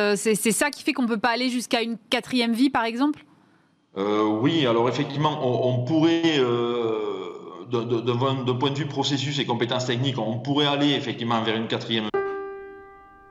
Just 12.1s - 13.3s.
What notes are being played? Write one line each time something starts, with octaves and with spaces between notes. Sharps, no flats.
G4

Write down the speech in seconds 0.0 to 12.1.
Euh, c'est ça qui fait qu'on ne peut pas aller jusqu'à une quatrième vie, par exemple? Euh, Oui, alors effectivement, on, pourrait, d'un point de vue processus et compétences techniques, on pourrait aller effectivement vers une quatrième